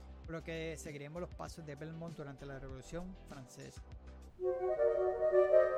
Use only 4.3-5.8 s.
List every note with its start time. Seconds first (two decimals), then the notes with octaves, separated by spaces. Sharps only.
4.40 F#4 C5
4.58 F#4 F#5
4.68 D#5
4.76 A#4 D5
4.86 D#5
4.95 F#4
5.07 D5
5.12 A#4
5.19 D#5
5.31 F#4 D5
5.49 A4 C5 D#5